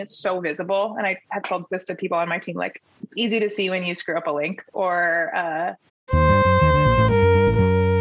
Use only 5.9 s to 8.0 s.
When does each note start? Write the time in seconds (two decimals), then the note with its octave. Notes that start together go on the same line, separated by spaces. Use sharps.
6.12 D#2 D#3 C5
6.29 G2 G3
6.45 F#2 F#3
6.61 D#2 D#3
6.74 D2 D3
6.85 A#1 A#2
6.98 A1 A2
7.10 G2 A#4
7.22 F#2
7.34 G2
7.47 A1 A2
7.58 F#2 F#3 A#4